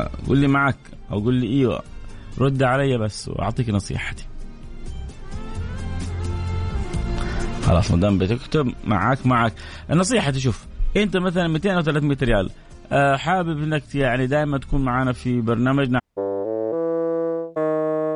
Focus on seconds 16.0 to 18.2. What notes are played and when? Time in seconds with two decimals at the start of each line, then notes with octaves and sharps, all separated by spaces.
16.17 G2
16.44 A2
16.72 E3
17.56 D#3